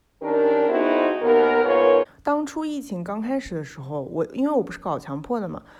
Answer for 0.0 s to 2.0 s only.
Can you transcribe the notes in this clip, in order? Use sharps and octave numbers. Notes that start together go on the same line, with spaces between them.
D#3 C#4 D4 G4 A#4
B3 C4 D#4 E4 F#4 G#4
D#2 B3 A#4
G#2 B3 F4 A#4 C#5